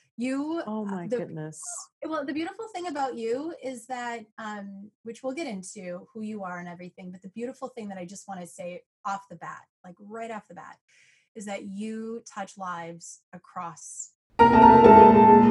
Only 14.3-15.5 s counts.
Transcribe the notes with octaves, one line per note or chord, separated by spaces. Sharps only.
C3 A#4 A#5
A3 A5
A#4 A#5
A3
G#3 A4 A5
A#2
G#3
A#2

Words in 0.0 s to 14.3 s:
You. Oh my the, goodness. Well, the beautiful thing about you is that, um, which we'll get into who you are and everything, but the beautiful thing that I just want to say off the bat, like right off the bat, is that you touch lives across